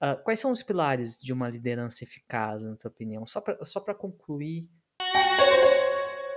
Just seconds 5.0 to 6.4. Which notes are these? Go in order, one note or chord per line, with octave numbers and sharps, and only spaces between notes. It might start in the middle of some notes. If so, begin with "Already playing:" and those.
Already playing: F#4
G5
C#5
C5
C#5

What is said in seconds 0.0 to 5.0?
uh, quais são os pilares de uma liderança eficaz, na tua opinião? Só para só concluir